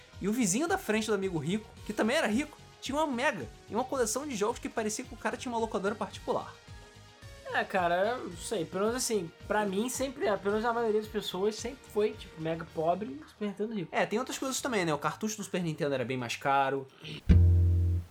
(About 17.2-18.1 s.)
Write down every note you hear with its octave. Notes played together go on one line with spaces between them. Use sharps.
F2 D#3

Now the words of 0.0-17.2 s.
E o vizinho da frente do amigo rico, que também era rico, tinha uma Mega e uma coleção de jogos que parecia que o cara tinha uma locadora particular. É, cara, eu não sei. Pelo menos assim, pra mim sempre, é, pelo menos a maioria das pessoas sempre foi, tipo, mega pobre e Super Nintendo rico. É, tem outras coisas também, né? O cartucho do Super Nintendo era bem mais caro.